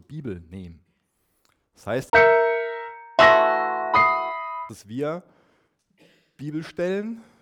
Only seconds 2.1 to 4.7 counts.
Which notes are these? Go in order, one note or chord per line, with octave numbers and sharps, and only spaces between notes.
A#4 E5 A#5 G6 C#7
E3 A3 F#4 E5 C6 E6 A#6
B5 D#6 C7